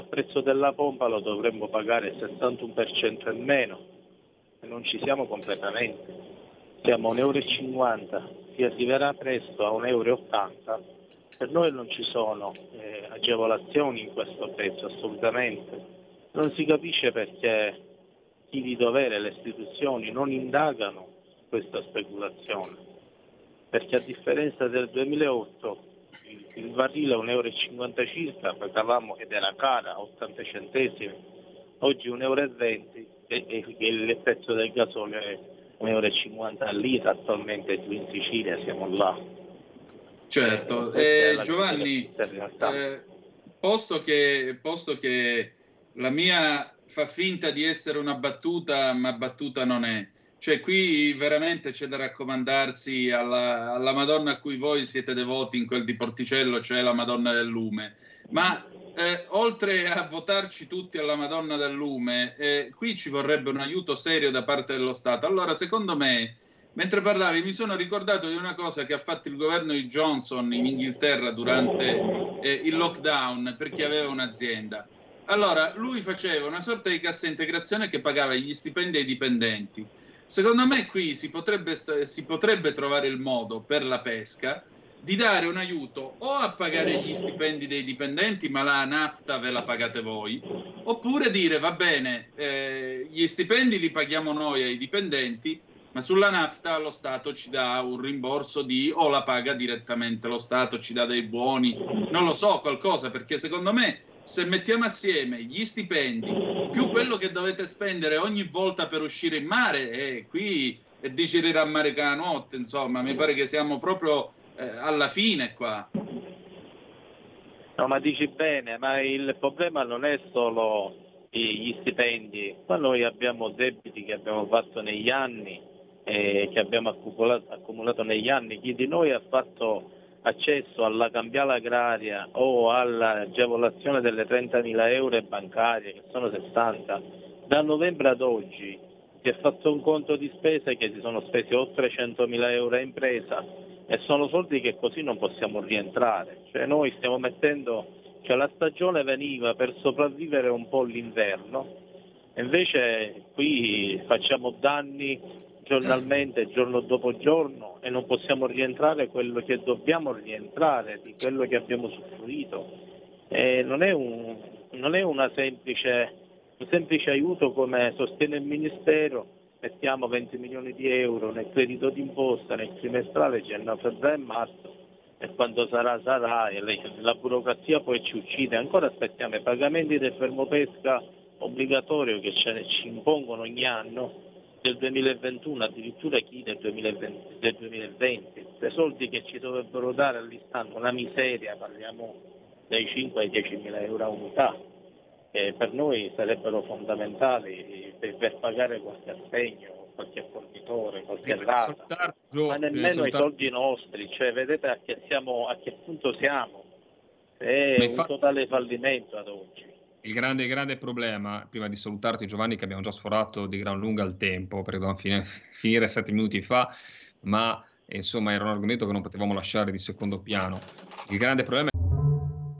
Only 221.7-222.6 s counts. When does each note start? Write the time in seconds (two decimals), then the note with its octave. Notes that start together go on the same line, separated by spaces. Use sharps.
221.74 F2
221.80 E2
221.86 F2
221.92 C#3
221.97 D3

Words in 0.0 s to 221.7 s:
a prezzo della pompa lo dovremmo pagare il 61% e meno e non ci siamo completamente. Siamo a 1,50 euro, si arriverà presto a 1,80 euro. Per noi non ci sono eh, agevolazioni in questo prezzo assolutamente. Non si capisce perché chi di dovere le istituzioni non indagano questa speculazione. Perché a differenza del 2008 il, il barile a 1,50 euro circa, pagavamo ed era cara, 80 centesimi, oggi 1,20 euro e, e, e il prezzo del gasolio è 1,50 euro al litro, attualmente qui in Sicilia siamo là. Certo, eh, Giovanni, eh, posto, che, posto che la mia fa finta di essere una battuta, ma battuta non è, cioè, qui veramente c'è da raccomandarsi alla, alla, Madonna a cui voi siete devoti in quel di Porticello, cioè la Madonna del Lume. Ma eh, oltre a votarci tutti alla Madonna del Lume, eh, qui ci vorrebbe un aiuto serio da parte dello Stato. Allora, secondo me, mentre parlavi, mi sono ricordato di una cosa che ha fatto il governo di Johnson in Inghilterra durante eh, il lockdown per chi aveva un'azienda. Allora, lui faceva una sorta di cassa integrazione che pagava gli stipendi ai dipendenti Secondo me qui si potrebbe, si potrebbe trovare il modo per la pesca di dare un aiuto o a pagare gli stipendi dei dipendenti, ma la nafta ve la pagate voi, oppure dire va bene, eh, gli stipendi li paghiamo noi ai dipendenti, ma sulla nafta lo Stato ci dà un rimborso di o la paga direttamente lo Stato, ci dà dei buoni, non lo so, qualcosa, perché secondo me se mettiamo assieme gli stipendi più quello che dovete spendere ogni volta per uscire in mare, e qui è difficile a mare la notte, insomma, mi pare che siamo proprio eh, alla fine qua. No, ma dici bene, ma il problema non è solo gli stipendi, ma noi abbiamo debiti che abbiamo fatto negli anni, eh, che abbiamo accumulato, accumulato negli anni. Chi di noi ha fatto accesso alla cambiale agraria o all'agevolazione delle 30.000 euro bancarie, che sono 60, da novembre ad oggi si è fatto un conto di spese che si sono spesi oltre 100.000 euro a impresa e sono soldi che così non possiamo rientrare. Cioè noi stiamo mettendo, cioè la stagione veniva per sopravvivere un po' l'inverno, invece qui facciamo danni giornalmente, giorno dopo giorno e non possiamo rientrare quello che dobbiamo rientrare, di quello che abbiamo usufruito. non è, un, non è semplice, un semplice aiuto come sostiene il Ministero, mettiamo 20 milioni di euro nel credito d'imposta, nel trimestrale, gennaio, febbraio e marzo, e quando sarà sarà, e la burocrazia poi ci uccide, ancora aspettiamo i pagamenti del fermo pesca obbligatorio che ci impongono ogni anno del 2021, addirittura chi del 2020, del 2020. Quei soldi che ci dovrebbero dare all'istante, una miseria, parliamo dai 5 ai 10 mila euro a unità, che per noi sarebbero fondamentali per, per pagare qualche assegno, qualche fornitore, qualche rata, ma nemmeno i soldi nostri, cioè vedete a che, siamo, a che punto siamo, è un totale fallimento ad oggi il grande, grande problema, prima di salutarti Giovanni, che abbiamo già sforato di gran lunga il tempo, perché dovevamo fine, finire sette minuti fa, ma insomma era un argomento che non potevamo lasciare di secondo piano. Il grande problema